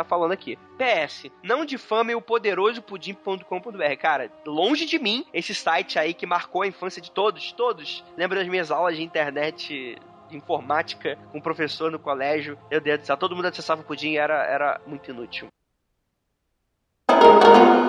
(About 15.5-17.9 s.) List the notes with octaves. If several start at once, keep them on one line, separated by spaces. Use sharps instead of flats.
C#4 D#4 E4
G#3 A#4
F#4 A#4
B3 F4 F#4